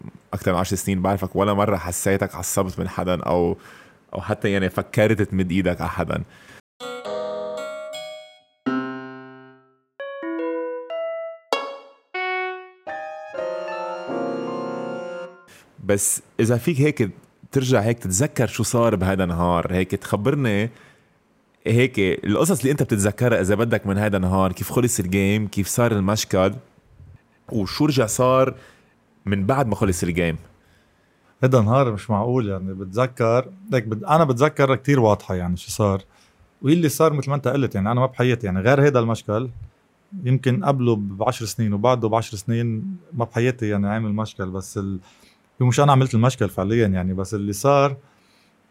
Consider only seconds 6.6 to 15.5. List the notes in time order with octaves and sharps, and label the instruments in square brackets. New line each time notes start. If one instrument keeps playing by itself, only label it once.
[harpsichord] B3 C#4
[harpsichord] E2 G#2 [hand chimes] D#5 D6
[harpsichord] C#4
F#5 G#5
[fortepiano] C3
[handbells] C#5
E4
B4
E5
[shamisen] C#5
[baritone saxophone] F#4
[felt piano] D#5 G5 A6 [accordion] G#5
[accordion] F3 F#3 F6 [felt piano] C5 D#5
[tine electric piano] A5 E6
[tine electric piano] C3 E3 A#3 [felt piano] C#4 F4
[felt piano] C6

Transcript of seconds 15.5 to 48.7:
بس إذا فيك هيك ترجع هيك تتذكر شو صار بهذا النهار هيك تخبرني هيك القصص اللي أنت بتتذكرها إذا بدك من هذا النهار كيف خلص ال game كيف صار المشكل وشو رجع صار من بعد ما خلص ال game هذا نهار مش معقول يعني بتذكر ليك بد... أنا بتذكر كتير واضحة يعني شو صار. واللي صار مثل ما أنت قلت يعني أنا ما بحياتي يعني غير هذا المشكل يمكن قبله ب 10 سنين وبعده ب 10 سنين ما بحياتي يعني عامل مشكل بس ال... مش أنا عملت المشكل فعليا يعني بس اللي صار